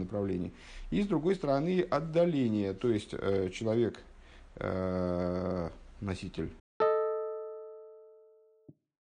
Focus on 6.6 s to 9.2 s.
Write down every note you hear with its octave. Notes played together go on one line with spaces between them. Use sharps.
A4 D#5